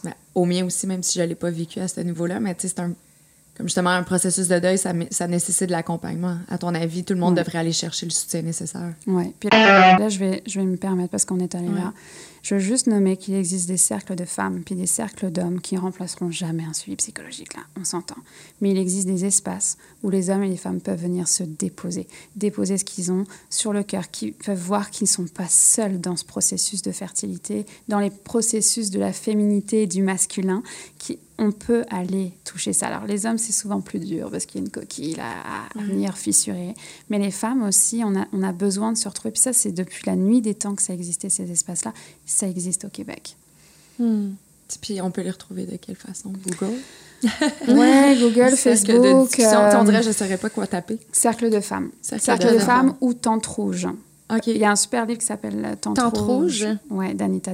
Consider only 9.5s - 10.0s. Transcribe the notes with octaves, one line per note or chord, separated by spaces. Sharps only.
A3
G3
F#3